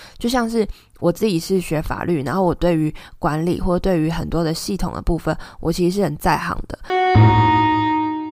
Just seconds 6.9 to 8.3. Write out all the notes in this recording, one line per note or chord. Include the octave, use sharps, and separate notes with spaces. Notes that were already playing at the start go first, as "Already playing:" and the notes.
Already playing: F#4
A2 D#4